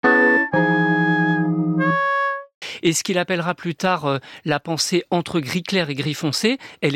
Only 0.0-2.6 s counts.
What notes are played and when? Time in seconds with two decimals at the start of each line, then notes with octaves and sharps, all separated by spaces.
0.04 B3 C#4 E4 G#4 B4 C#5 A5
0.53 E3 F3 D#4 G#4 G#5
1.79 C#5